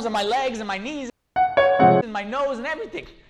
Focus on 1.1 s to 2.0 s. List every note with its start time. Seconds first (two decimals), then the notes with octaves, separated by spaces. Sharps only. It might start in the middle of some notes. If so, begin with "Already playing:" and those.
1.36 F#5
1.57 C#5
1.79 C3 F3 G#3 C4 F#5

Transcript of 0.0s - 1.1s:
and my legs and my knees